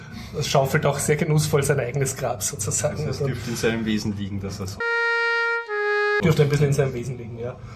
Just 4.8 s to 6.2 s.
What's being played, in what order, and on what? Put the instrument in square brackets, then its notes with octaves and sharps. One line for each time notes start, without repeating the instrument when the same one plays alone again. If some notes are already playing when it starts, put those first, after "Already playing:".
Already playing: [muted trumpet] A#4
G#4